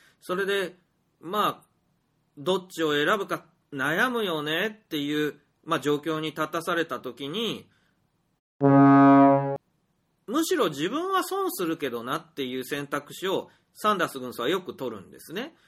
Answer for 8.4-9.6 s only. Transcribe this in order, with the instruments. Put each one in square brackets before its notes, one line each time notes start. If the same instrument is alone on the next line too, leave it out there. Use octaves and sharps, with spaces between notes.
[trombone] C#3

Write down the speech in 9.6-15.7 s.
むしろ自分は損するけどなっていう選択肢をサンダース軍曹はよく取るんですね。